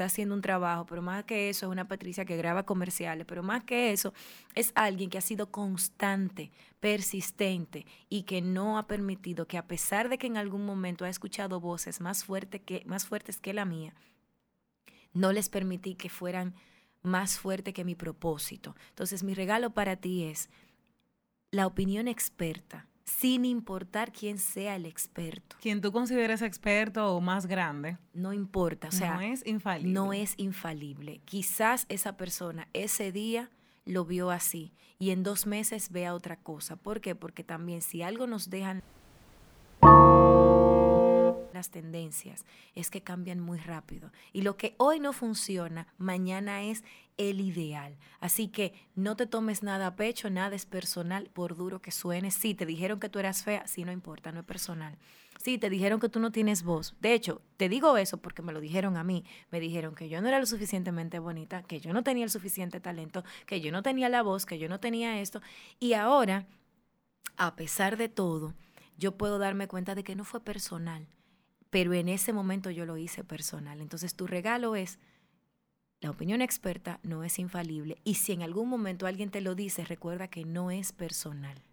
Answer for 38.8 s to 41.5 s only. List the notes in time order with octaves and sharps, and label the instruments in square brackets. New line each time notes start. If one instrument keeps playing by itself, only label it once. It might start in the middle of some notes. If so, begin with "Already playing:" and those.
[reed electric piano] D2 E4 A5 [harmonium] F3 A#3 [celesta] A#5 C#6 D#6